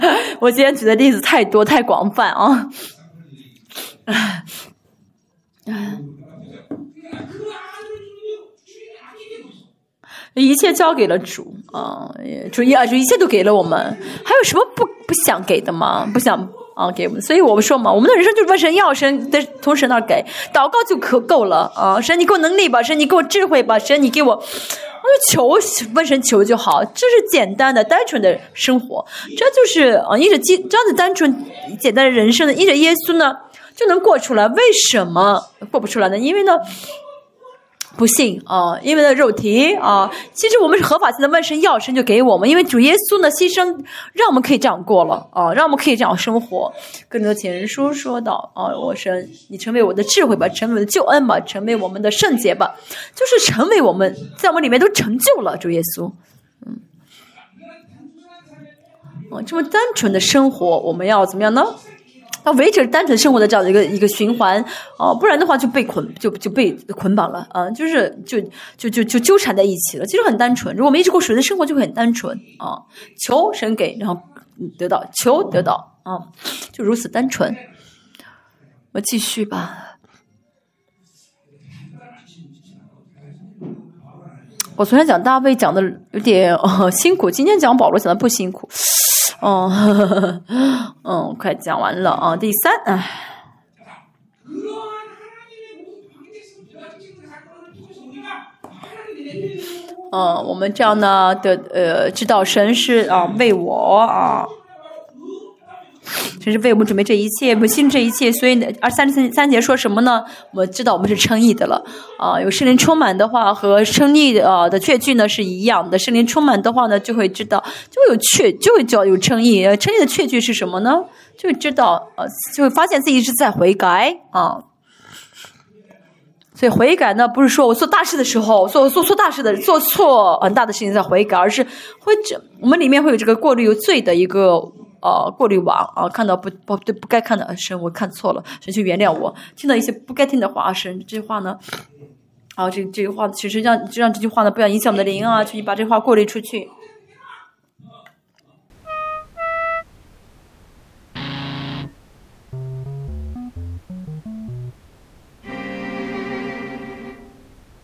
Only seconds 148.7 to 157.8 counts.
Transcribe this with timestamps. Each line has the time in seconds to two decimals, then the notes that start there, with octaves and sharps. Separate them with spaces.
148.87 D#5
149.38 E5
151.16 E2 C#3
152.53 C3
152.86 C#3
153.08 D2
153.35 B3
153.56 F2
153.90 F#3
154.07 D#3
154.26 A3
154.48 B2
155.47 C#3 G3 A#3 C4 G4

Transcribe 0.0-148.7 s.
我今天举的例子太多太广泛啊！그一切交给了主啊，主一啊，主一切都给了我们，还有什么不不想给的吗？不想啊给我们，所以我们说嘛，我们的人生就是问神要，神的从神那儿给，祷告就可够了啊！神你给我能力吧，神你给我智慧吧，神你给我，我就求问神求就好，这是简单的、单纯的生活，这就是啊，依着基这样子单纯简单的人生呢，依着耶稣呢就能过出来。为什么过不出来呢？因为呢。不信啊，因为呢肉体啊，其实我们是合法性的问神要，神就给我们。因为主耶稣呢牺牲，让我们可以这样过了啊，让我们可以这样生活。更多的前人书说到啊，我神，你成为我的智慧吧，成为我的救恩吧，成为我们的圣洁吧，就是成为我们在我们里面都成就了主耶稣。嗯，哦，这么单纯的生活，我们要怎么样呢？要维持单纯生活的这样的一个一个循环哦、不然的话就被捆就就被捆绑了啊、就是就就就就纠缠在一起了。其实很单纯，如果我们一直过水的生活，就会很单纯啊、求神给，然后得到，求得到啊、就如此单纯。我继续吧。我昨天讲大卫讲的有点、呃、辛苦，今天讲保罗讲的不辛苦。哦，嗯， 快讲完了啊！第三，哎，嗯，我们这样呢的，呃，知道神是啊为我啊。神是为我们准备这一切，不信这一切，所以呢，而三十三节说什么呢？我们知道我们是称义的了啊。有圣灵充满的话和称义的啊的确据呢是一样的，圣灵充满的话呢，就会知道，就会有确，就会叫有称义。称义的确据是什么呢？就会知道呃，就会发现自己是在悔改啊。所以悔改呢，不是说我做大事的时候做做错大事的做错很大的事情在悔改，而是会这我们里面会有这个过滤有罪的一个呃过滤网啊，看到不不对不该看的神，我看错了，神去原谅我；听到一些不该听的话，神这句话呢，啊这这句话其实让就让这句话呢不要影响我们的灵啊，去把这话过滤出去。